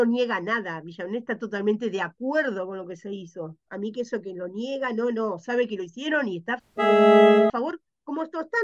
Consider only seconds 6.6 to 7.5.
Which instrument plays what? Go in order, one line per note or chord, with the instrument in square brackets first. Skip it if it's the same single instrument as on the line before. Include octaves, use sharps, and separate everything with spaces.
[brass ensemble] G#3 A3 [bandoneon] G#4 E5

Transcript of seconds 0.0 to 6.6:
niega nada, Villarreal está totalmente de acuerdo con lo que se hizo. A mí que eso que lo niega, no, no, sabe que lo hicieron y está a